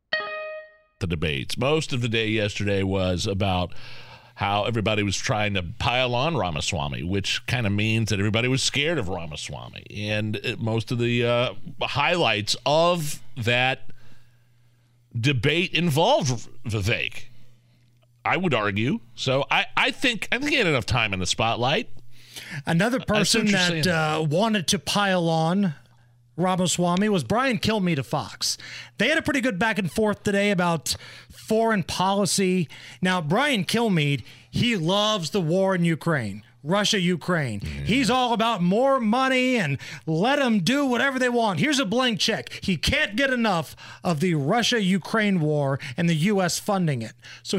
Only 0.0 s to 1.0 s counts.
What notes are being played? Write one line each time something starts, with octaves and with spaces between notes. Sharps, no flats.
D#5
G#4
D#5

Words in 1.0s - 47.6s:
the debates. Most of the day yesterday was about how everybody was trying to pile on Ramaswamy, which kind of means that everybody was scared of Ramaswamy. And it, most of the uh, highlights of that debate involved Vivek. I would argue. So I, I think I think he had enough time in the spotlight. Another person that uh, wanted to pile on Ramaswamy was Brian Kilmeade of Fox. They had a pretty good back and forth today about foreign policy. Now, Brian Kilmeade, he loves the war in Ukraine. Russia Ukraine. Yeah. He's all about more money and let them do whatever they want. Here's a blank check. He can't get enough of the Russia Ukraine war and the U.S. funding it. So